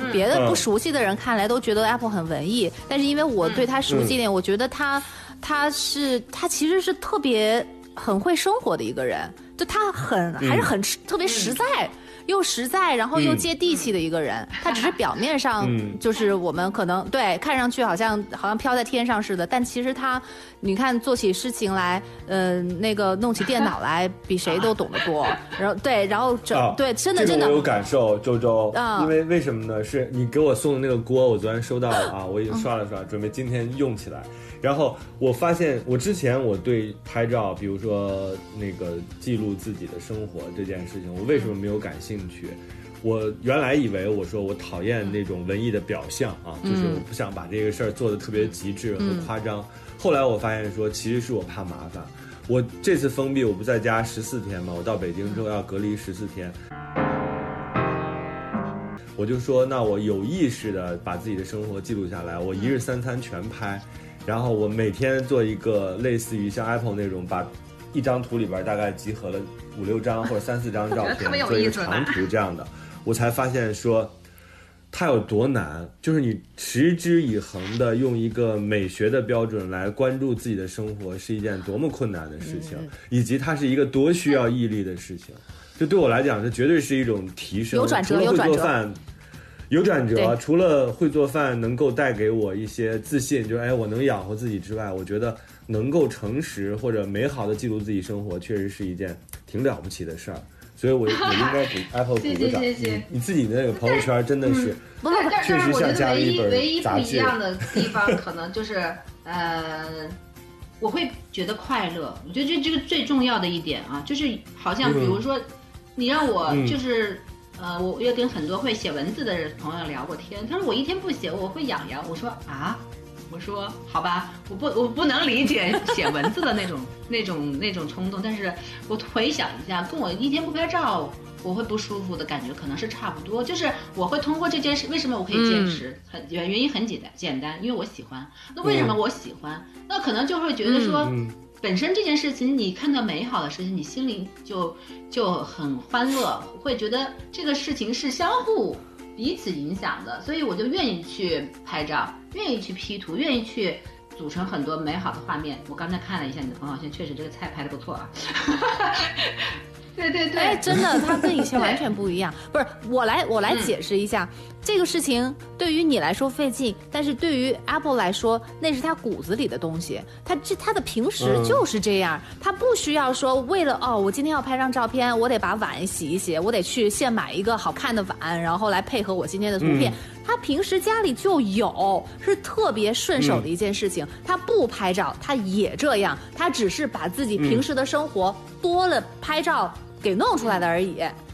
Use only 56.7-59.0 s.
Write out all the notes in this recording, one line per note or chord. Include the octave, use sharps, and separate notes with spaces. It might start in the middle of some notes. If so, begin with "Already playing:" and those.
Already playing: D#2 D3
F1 D#2 D3 G#3 C4
F2 C3 D#3
G#1 G#2 G3